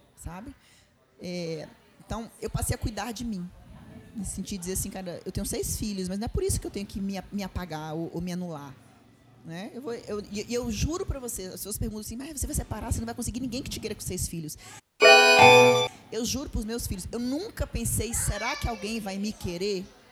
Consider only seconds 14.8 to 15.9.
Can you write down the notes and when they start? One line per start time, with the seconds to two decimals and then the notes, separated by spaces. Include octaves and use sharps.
15.02 B3 G#4 B4 E5 G5 F#6 D#7
15.39 B2 F#5 G5 A5 D6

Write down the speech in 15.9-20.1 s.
Eu juro para os meus filhos, eu nunca pensei, será que alguém vai me querer?